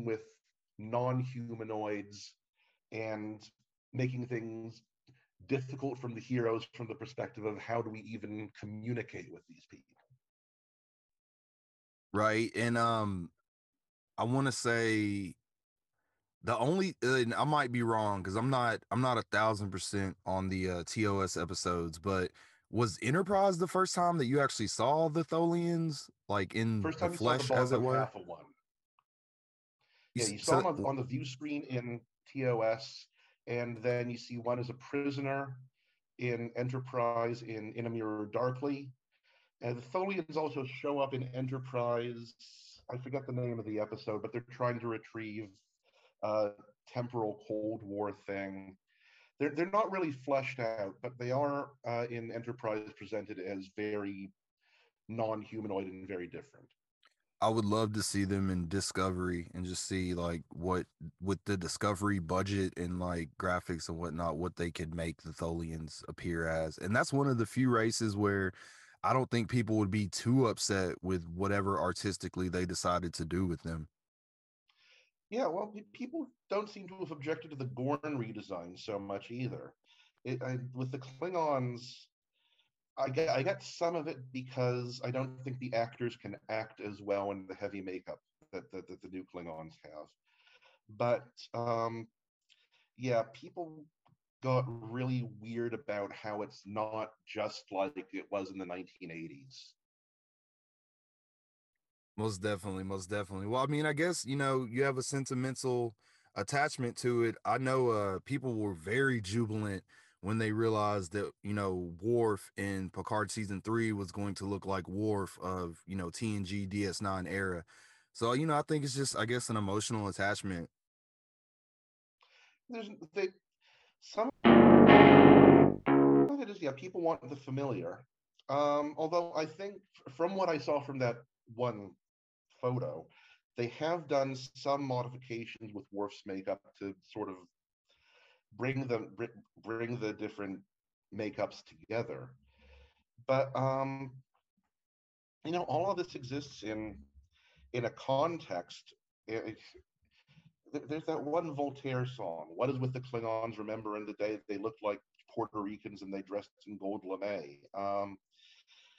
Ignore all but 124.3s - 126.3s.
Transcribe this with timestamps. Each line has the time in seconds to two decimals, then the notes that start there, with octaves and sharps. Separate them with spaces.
124.45 G1 F2 A#2
124.87 D#2 C#3 G#4
125.87 C#2